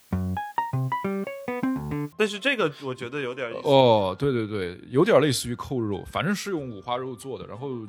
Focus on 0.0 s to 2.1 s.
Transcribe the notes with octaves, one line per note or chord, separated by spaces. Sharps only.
F#2
G#5
A#5
C3
B5
G3
C#5
B3
C4
D2
D3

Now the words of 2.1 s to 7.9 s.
但是这个我觉得有点意思。哦，对对对，有点类似于扣肉，反正是用五花肉做的，然后